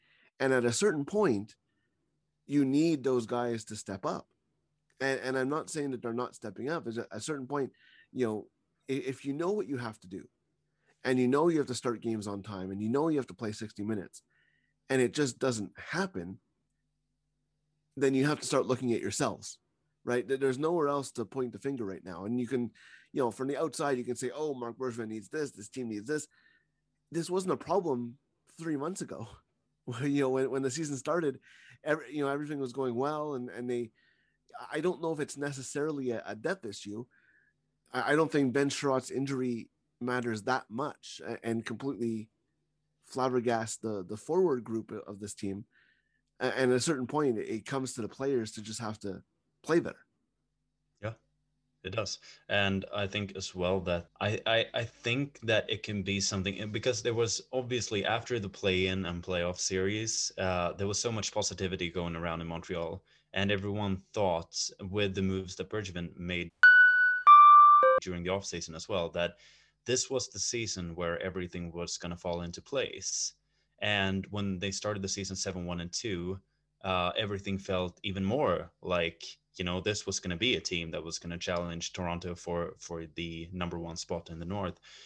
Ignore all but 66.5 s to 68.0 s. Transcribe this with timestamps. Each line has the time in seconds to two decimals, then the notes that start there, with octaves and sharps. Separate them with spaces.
66.63 F#6
67.27 D6
67.83 C5